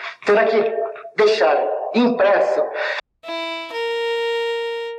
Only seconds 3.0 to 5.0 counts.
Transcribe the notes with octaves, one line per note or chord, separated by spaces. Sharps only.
E4
A#4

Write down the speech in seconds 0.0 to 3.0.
terá que deixar impresso